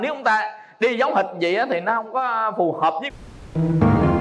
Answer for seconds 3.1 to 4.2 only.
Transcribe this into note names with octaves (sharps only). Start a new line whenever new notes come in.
D#3 E3
D2 G#2 D#3 G#3 A#3 F5
F2 F4